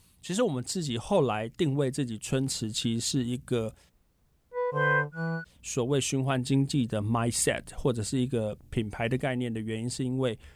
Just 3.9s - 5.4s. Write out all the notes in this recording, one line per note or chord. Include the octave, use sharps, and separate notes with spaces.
B4
D3 B4 C5 C6
E3 F#6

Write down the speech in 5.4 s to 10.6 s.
所谓循环经济的 mindset，或者是一个品牌的概念的原因，是因为